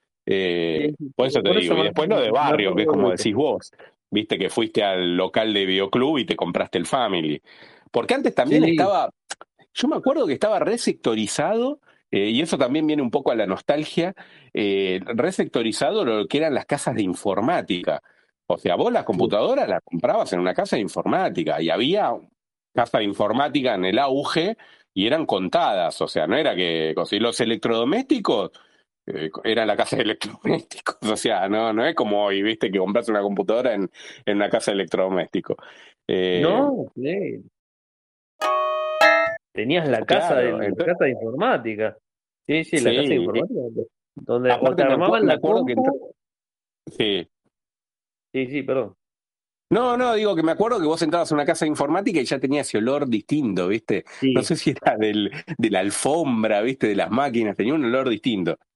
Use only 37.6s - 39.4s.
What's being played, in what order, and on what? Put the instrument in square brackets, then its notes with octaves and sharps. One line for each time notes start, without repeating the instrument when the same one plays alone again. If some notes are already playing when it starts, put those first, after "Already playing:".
[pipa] F#4 G#4 [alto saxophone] D#5
[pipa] D#4 G#5 [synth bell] E5 A6 [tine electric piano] E6 A#6 C7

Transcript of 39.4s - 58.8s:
Tenías la casa de la casa de informática. Sí, sí, la casa de sí. informática, donde o te armaban la acuerdo que compu. Sí. Sí, sí, perdón. No, no, digo que me acuerdo que vos entrabas a una casa de informática y ya tenía ese olor distinto, ¿viste? No Sí, sé si era del, de la alfombra, ¿viste? De las máquinas, tenía un olor distinto.